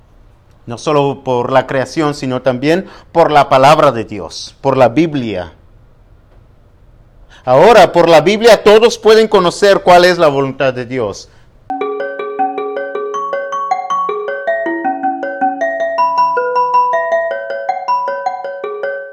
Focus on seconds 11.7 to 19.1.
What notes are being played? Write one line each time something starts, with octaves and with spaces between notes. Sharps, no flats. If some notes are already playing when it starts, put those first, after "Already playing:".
Already playing: C#4
G#4
C#5
G#4
C#4
G#4
C#5
G#4
C#6
C#5
C#6
F#5
C#6
G#4
C#5
E5
E4
C#4
C#4
C#5
C#4
E5
E5
B5
B5
B4
B5
B5
E5
E5
C#5
C#5
F#5
B5
C#5
F#5
C#5
G#4
C#5